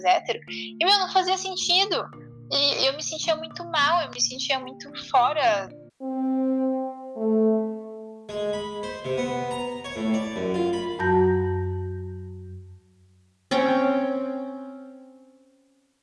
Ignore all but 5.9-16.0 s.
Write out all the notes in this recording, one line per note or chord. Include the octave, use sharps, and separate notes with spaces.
C4
A3
G#3
B5
C5
C3
B3
A#5
C#5
A2
D5
F#2
F4
B5
F#2 F#3 F#4 A5 G6 A#6
C4 C#4 C#5 G5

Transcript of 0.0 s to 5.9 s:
hétero. E, meu, não fazia sentido. E eu me sentia muito mal, eu me sentia muito fora,